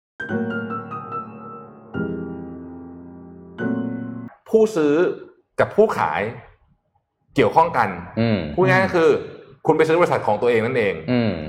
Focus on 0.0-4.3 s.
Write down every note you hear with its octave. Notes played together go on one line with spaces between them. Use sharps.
G6
A2 F#3 A#3 F#6
F6
E6
D#6
E6
F2 C3 E3 G#3 F6
A#2 F#3 A3 C4 F#6